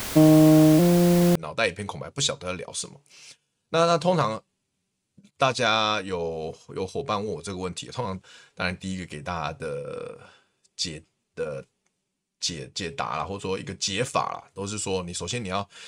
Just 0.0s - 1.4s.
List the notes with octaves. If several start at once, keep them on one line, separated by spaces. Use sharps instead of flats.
D#3
F3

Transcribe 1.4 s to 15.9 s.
脑袋一片空白，不晓得要聊什么。那那通常大家有有伙伴问我这个问题，通常当然第一个给大家的解的解解答啦，或者说一个解法啦，都是说你首先你要